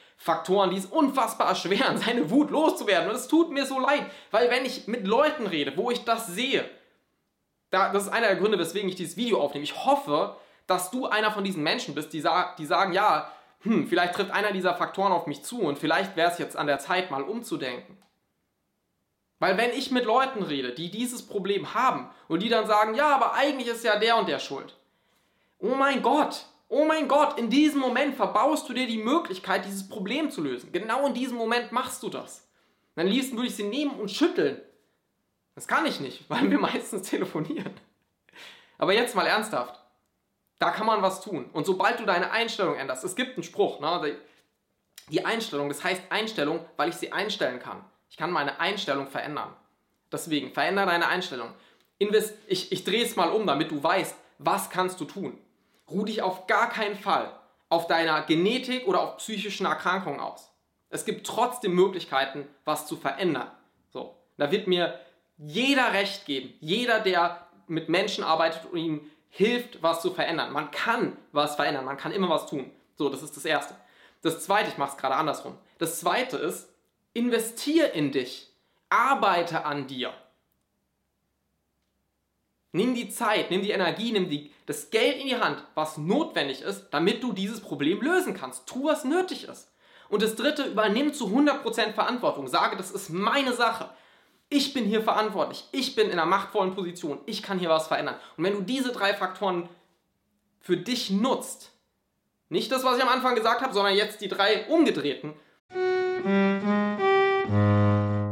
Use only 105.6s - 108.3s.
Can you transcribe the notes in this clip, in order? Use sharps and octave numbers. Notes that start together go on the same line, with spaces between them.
F#4
G3
G#3
G4
G#2